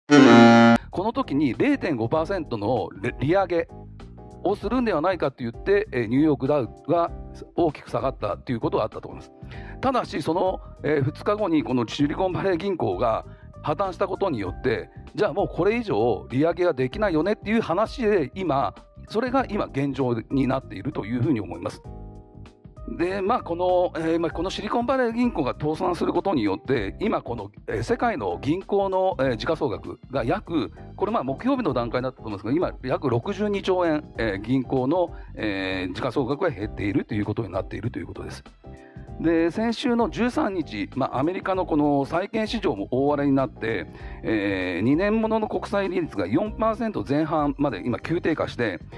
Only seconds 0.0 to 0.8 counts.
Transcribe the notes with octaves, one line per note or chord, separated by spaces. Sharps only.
D3
C3
A#2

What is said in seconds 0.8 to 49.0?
この時に0.5%の利上げ をするんではないかと言って、ニューヨークダウが大きく下がったということがあったと思います。ただし、その2日後にこのシリコンバレー銀行が 破綻したことによって、じゃあもうこれ以上利上げができないよねっていう話で今、それが今現状になっているというふうに思います。で、まあ、この、えー、まあ、このシリコンバレー銀行が倒産することによって、今、この、えー、世界の銀行の、えー、時価総額が約、これまあ、木曜日の段階だったと思うんですけど、今、約62兆円、えー、銀行の、えー、時価総額が減っているということになっているということです。で、先週の13日、まあ、アメリカのこの債券市場も大荒れになって、えー、2年ものの国債利率が4%前半まで今急低下して、